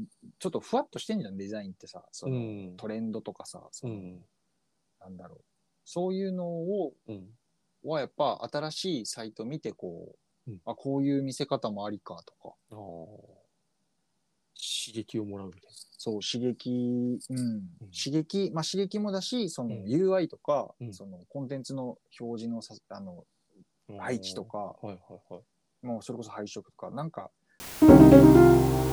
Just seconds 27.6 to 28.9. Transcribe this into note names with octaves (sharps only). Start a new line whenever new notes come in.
D#4
C2 C3 D#3 C#4
D#4
C#4
D#4
F4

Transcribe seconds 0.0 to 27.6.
ちょっとふわっとしてんじゃん、デザインってさ。その、うんトレンドとかさ、そのうん。なんだろう。そういうのを、うん。はやっぱ新しいサイト見てこう、うんあ、こういう見せ方もありかとか。ああ。刺激をもらうみたいそう、刺激、うん。うん刺激、まあ刺激もだし、そのうん UI とか、うんそのコンテンツの表示のさ、あの、な。配置とか、はいはいはい。もうそれこそ配色とか、なんか、